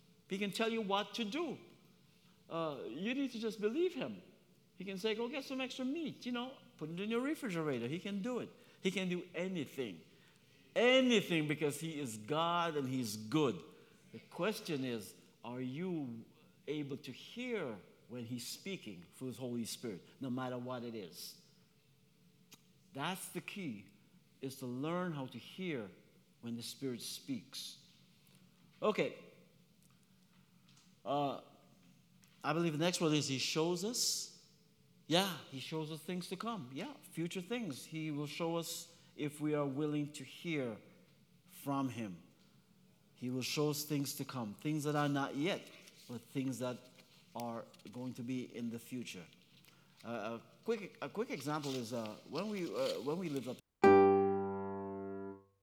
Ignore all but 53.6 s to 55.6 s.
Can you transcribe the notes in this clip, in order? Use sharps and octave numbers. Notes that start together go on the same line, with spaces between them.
G2 G4